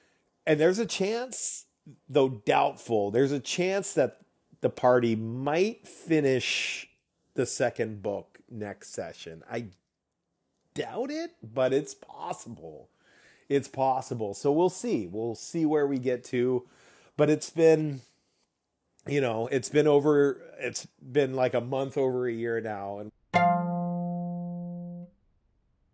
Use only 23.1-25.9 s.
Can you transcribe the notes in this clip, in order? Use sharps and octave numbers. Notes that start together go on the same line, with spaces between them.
F3 F5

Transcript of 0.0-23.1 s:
And there's a chance, though doubtful, there's a chance that the party might finish the second book next session. I doubt it, but it's possible. It's possible. So we'll see. We'll see where we get to. But it's been you know, it's been over, it's been like a month over a year now, and